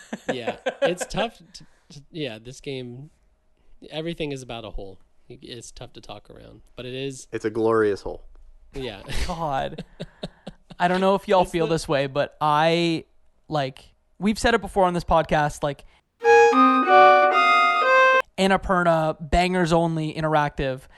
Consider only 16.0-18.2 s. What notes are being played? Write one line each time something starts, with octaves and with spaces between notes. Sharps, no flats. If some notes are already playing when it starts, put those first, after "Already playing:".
A#4 G#5
C4 D#6
F#4 D5
F5 D#6
C5